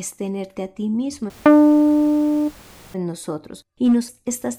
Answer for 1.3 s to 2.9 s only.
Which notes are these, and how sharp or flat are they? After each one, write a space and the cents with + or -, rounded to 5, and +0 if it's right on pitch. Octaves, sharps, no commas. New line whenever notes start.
D4 +30